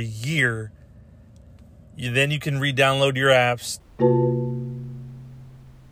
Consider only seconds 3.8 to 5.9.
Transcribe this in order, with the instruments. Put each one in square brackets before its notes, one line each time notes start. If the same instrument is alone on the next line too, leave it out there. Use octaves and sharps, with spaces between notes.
[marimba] C3 A#3 F4 F#4 B4 A5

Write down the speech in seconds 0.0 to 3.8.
a year, you, then you can re-download your apps,